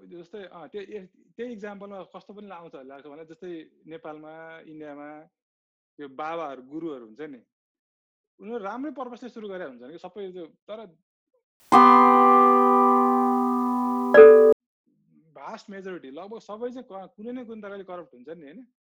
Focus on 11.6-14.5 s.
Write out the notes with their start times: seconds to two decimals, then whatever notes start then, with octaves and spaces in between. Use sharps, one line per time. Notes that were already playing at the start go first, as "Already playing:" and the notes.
11.72 B3 G4 C6
14.14 A4 D5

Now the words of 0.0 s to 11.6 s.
जस्तै त्यो त्यही इक्जाम्पलमा कस्तो पनि आउँछ लाग्छ भने जस्तै नेपालमा इन्डियामा त्यो बाबाहरू गुरुहरू हुन्छ नि उनीहरू राम्रै पर्पसले सुरु गरे हुन्छ कि सबै त्यो तर